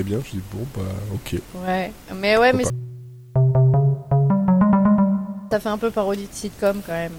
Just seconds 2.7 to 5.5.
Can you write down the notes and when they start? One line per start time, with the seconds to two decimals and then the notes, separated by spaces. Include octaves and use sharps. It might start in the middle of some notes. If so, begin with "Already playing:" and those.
Already playing: B2
3.36 C3
3.55 C3
3.74 C#3
4.11 C#3
4.30 G3
4.48 F#3
4.61 G#3
4.73 G3
4.85 G#3
4.98 G3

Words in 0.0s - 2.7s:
bien. Je dis bon bah ok. ouais, mais ouais, mais pas.